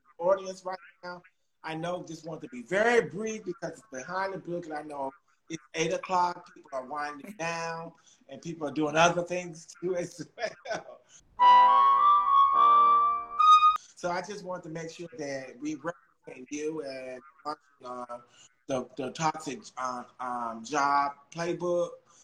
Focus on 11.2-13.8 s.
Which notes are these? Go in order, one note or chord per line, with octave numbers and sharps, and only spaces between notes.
G#3 C4 F4 B5
C#6
D6
C#6
G3 A#3 D#4 D6
D#6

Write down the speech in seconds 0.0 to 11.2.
audience right now? I know just want to be very brief because it's behind the book, and I know it's eight o'clock. People are winding down, and people are doing other things too as well.